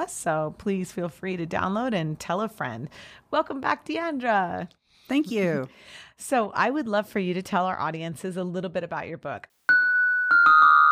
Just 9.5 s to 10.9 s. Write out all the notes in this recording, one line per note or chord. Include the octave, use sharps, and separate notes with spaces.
F#6
F6
D#6
D6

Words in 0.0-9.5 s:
us. So please feel free to download and tell a friend. Welcome back, Diandra. Thank you. So I would love for you to tell our audiences a little bit about your book.